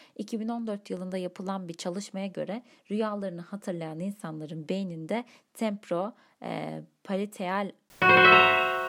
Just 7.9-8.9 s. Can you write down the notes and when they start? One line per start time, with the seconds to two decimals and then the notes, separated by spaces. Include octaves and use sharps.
8.02 F#4
8.09 C5
8.17 F#4
8.24 E5
8.32 A#5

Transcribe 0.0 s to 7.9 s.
2014 yılında yapılan bir çalışmaya göre rüyalarını hatırlayan insanların beyninde tempro e, parietal